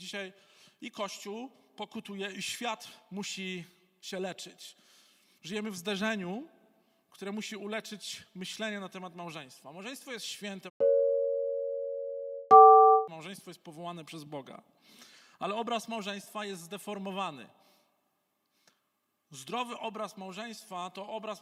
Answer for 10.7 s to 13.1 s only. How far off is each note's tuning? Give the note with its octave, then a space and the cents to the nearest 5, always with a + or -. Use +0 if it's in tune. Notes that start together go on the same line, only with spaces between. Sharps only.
A#4 +0 C#5 +0
A4 +0 G5 -35 D6 +0